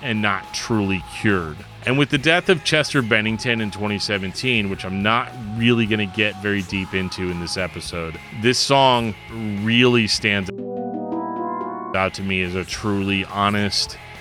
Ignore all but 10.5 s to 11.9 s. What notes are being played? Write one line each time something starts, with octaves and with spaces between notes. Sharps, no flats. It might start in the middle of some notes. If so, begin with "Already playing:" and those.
Already playing: A#2 G3
B3
A#3
D#4
E4
F4
F#4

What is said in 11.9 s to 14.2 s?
out to me as a truly honest